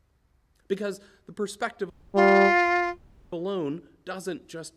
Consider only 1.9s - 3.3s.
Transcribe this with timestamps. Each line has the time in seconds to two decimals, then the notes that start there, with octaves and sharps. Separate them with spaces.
2.15 G3 F4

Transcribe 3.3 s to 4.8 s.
alone doesn't just